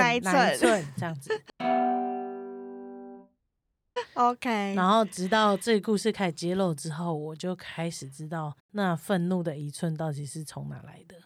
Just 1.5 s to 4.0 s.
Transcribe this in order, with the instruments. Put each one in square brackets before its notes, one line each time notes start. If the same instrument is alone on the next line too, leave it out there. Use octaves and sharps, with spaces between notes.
[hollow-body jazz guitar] G3 B3 E5 F#5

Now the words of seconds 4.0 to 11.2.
OK，然后直到这个故事开始揭露之后，我就开始知道那愤怒的一寸到底是从哪来的。